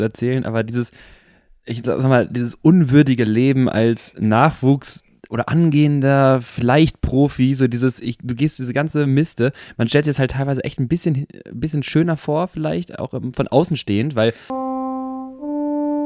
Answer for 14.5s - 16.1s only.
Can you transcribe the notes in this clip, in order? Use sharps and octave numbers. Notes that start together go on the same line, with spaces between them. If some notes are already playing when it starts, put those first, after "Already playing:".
Already playing: C4
D4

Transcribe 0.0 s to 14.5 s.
erzählen, aber dieses, ich sag mal, dieses unwürdige Leben als Nachwuchs oder angehender, vielleicht Profi, so dieses, ich, du gehst diese ganze Miste, man stellt sich das halt teilweise echt ein bisschen, ein bisschen schöner vor, vielleicht, auch ähm, von außen stehend, weil,